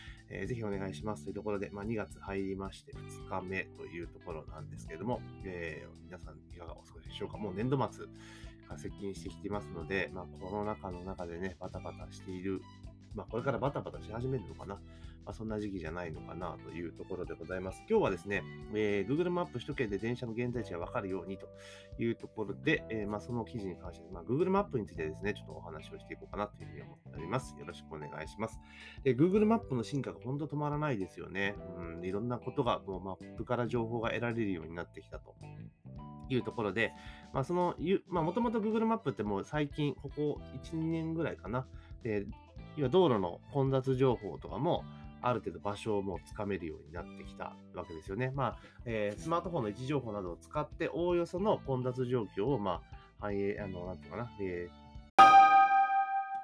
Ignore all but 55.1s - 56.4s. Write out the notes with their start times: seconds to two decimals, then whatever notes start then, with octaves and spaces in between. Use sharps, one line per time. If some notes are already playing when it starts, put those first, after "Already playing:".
55.19 G5 D#6